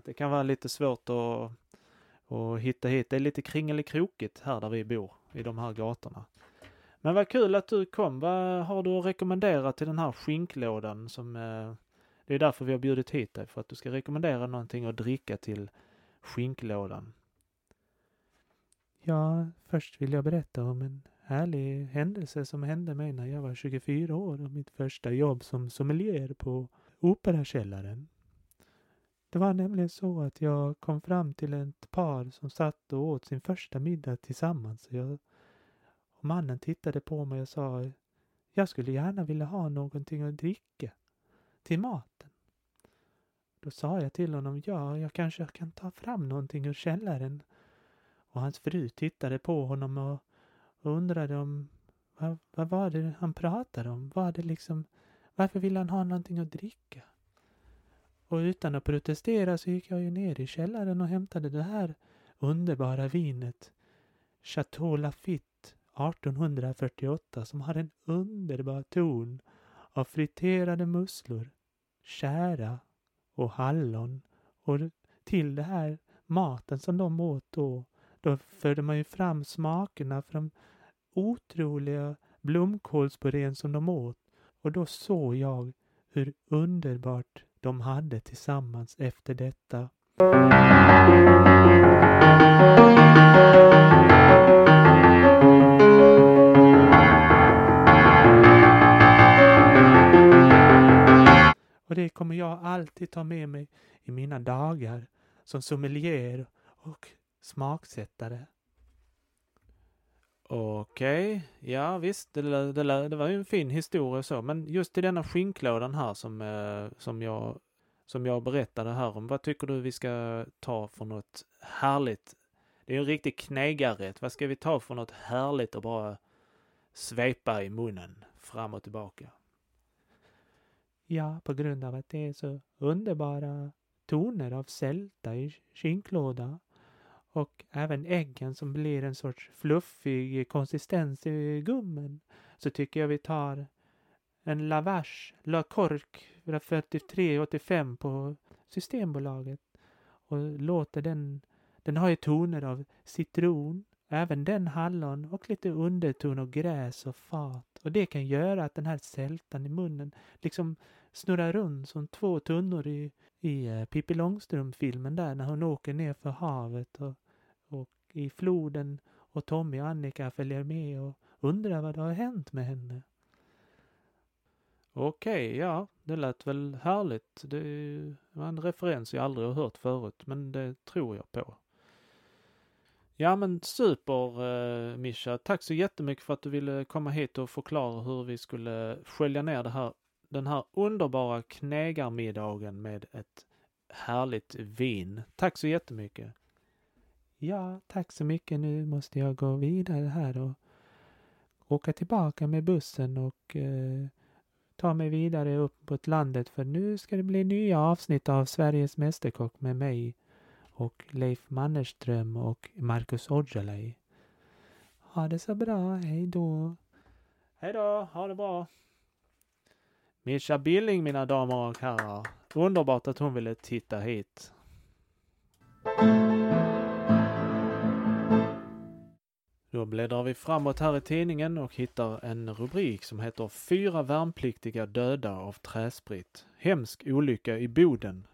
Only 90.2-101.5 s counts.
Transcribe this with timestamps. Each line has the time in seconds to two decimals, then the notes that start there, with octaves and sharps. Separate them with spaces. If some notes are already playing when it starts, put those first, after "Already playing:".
Already playing: F#3
90.32 C3
90.51 C2
90.71 F#2
90.89 F#2
91.07 F3
91.27 F#2
91.46 F#2
91.65 F3
91.83 F#1
92.02 F#1
92.21 D#3
92.40 D#3
92.59 F#3
92.77 A#3
92.97 D#3
93.15 D#3
93.34 F#3
93.53 F#3
93.72 D#3
93.91 F2
94.10 F1
94.28 F#3
94.47 F#3
94.66 D#3
94.85 F2
95.03 F2
95.23 C#4
95.41 C#3
95.60 C#3
95.79 G#3
95.99 C#4
96.17 C#3
96.36 C#4
96.55 C#3
96.73 F1
96.92 D#2
97.11 D#2
97.30 F1
97.49 F1
97.68 F1
97.87 D#2
98.05 F1
98.24 A#2
98.44 A#1
98.62 A#1
98.81 A#1
99.00 A#1
99.18 A#1
99.37 C#4
99.57 A#1
99.75 C3
99.94 F2
100.13 F3
100.32 C3
100.50 F1
100.69 C3
100.89 F1
101.07 C3
101.26 D#2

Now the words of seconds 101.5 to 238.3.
Och det kommer jag alltid ta med mig i mina dagar som sommelier och smaksättare. Okej, ja visst, det, det, det var ju en fin historia så, men just i denna skinklådan här som, eh, som, jag, som jag berättade här om, vad tycker du vi ska ta för något härligt? Det är ju en riktig knegarrätt. Vad ska vi ta för något härligt och bara svepa i munnen fram och tillbaka? Ja, på grund av att det är så underbara toner av sälta i skinklåda och även äggen som blir en sorts fluffig konsistens i gummen så tycker jag vi tar en Lavache La Cork 4385 på Systembolaget och låter den, den har ju toner av citron, även den hallon och lite underton och gräs och fat. Och det kan göra att den här sältan i munnen liksom snurrar runt som två tunnor i, i eh, Pippi Långstrump-filmen där när hon åker ner för havet och och i floden och Tommy och Annika följer med och undrar vad det har hänt med henne. Okej, okay, ja, det lät väl härligt. Det var en referens jag aldrig har hört förut, men det tror jag på. Ja men super eh, Mischa. Tack så jättemycket för att du ville komma hit och förklara hur vi skulle skölja ner det här, den här underbara knegarmiddagen med ett härligt vin. Tack så jättemycket. Ja, tack så mycket. Nu måste jag gå vidare här och åka tillbaka med bussen och eh, ta mig vidare uppåt landet för nu ska det bli nya avsnitt av Sveriges Mästerkock med mig och Leif Mannerström och Marcus Aujalay. Ha det så bra. Hej då. Hej då. Ha det bra. Mischa Billing, mina damer och herrar. Underbart att hon ville titta hit. Då bläddrar vi framåt här i tidningen och hittar en rubrik som heter Fyra värnpliktiga döda av träsprit. Hemsk olycka i Boden.